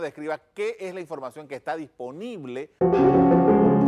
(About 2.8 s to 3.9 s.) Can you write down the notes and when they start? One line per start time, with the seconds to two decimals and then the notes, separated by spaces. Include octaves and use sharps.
2.81 F3 F#4
2.93 G4
2.98 C#3
3.04 F#4
3.14 F3
3.31 F3
3.48 G#3
3.64 C#3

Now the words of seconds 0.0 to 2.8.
describa qué es la información que está disponible